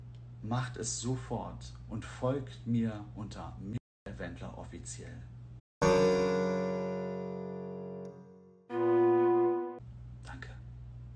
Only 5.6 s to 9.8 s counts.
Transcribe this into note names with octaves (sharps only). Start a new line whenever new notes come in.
F#2 C#3 D4
A#2 B3 F4